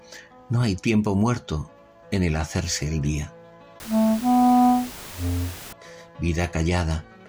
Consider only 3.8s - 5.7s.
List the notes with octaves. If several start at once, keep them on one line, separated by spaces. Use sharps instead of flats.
A3
B3
F2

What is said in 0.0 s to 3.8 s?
No hay tiempo muerto en el hacerse el día.